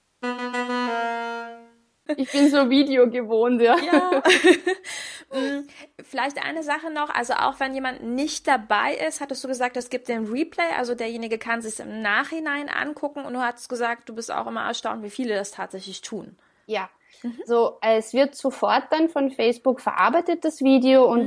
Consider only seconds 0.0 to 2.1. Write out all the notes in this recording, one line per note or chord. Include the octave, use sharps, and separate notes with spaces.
B3
B3
B3
B3
A#3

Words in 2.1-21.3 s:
Ich bin so Video gewohnt, ja. ja. Mm, vielleicht eine Sache noch, also auch wenn jemand nicht dabei ist, hattest du gesagt, es gibt den Replay, also derjenige kann sich im Nachhinein angucken und du hast gesagt, du bist auch immer erstaunt, wie viele das tatsächlich tun. Ja, Mhm. So, es wird sofort dann von Facebook verarbeitet, das Video, und mhm.